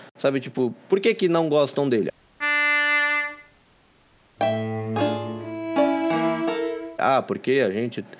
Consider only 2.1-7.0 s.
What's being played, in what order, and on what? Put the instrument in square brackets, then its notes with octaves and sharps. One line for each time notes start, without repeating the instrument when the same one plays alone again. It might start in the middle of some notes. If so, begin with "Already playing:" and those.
[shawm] D4
[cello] A2 [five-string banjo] E5 G5
[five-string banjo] D4 F4 G#4
[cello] E4
[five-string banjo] C#4 D5
E3 A#3
A4 A#4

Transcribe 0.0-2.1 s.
sabe, tipo, por que que não gostam dele?